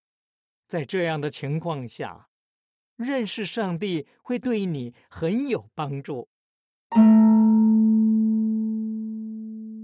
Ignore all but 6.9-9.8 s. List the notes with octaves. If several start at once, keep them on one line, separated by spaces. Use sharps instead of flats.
A3 A#5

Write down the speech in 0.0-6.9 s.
在这样的情况下，认识上帝会对你很有帮助。